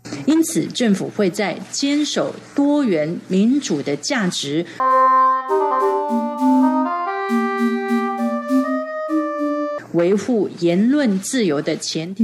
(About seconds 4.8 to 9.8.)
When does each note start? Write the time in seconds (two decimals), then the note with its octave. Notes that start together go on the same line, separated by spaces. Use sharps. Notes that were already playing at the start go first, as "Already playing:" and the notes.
Already playing: C4
4.90 C5
5.49 D#4 G4
5.60 D4
5.70 C4
5.80 D4 G4
6.10 A#3
6.39 C4 D4
6.62 D#4
6.85 F4
7.06 G4
7.29 A#3
7.59 A#3
7.89 A#3
8.18 A#3 D5
8.41 D5
8.49 C4
8.64 D#5
8.86 D#5
9.09 D#4 D5
9.39 D4